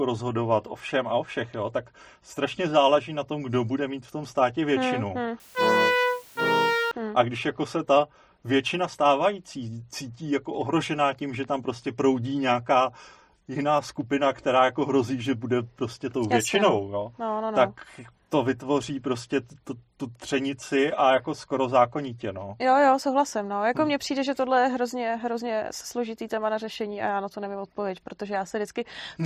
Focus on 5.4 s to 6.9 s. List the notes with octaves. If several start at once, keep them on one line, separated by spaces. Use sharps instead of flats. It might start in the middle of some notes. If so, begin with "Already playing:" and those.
A2 F#3 A3 B4
C3 E3 G#3 A#4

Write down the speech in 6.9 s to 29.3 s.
hmm. A když jako se ta většina stávající cítí jako ohrožená tím, že tam prostě proudí nějaká jiná skupina, která jako hrozí, že bude prostě tou většinou, jo, no, no, no. tak to vytvoří prostě tu, tu třenici a jako skoro zákonitě, no. Jo, jo, souhlasím, no. Jako hmm. mně přijde, že tohle je hrozně, hrozně složitý téma na řešení a já na to nevím odpověď, protože já se vždycky hmm.